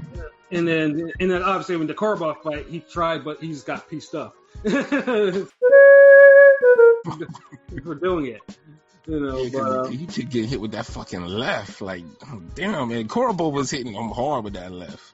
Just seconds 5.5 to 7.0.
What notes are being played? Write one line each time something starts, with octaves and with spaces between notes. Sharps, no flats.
B4
C#5
B4
A#4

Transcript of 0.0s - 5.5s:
And then and then obviously when the Korobov fight, he tried, but he just got pieced up for,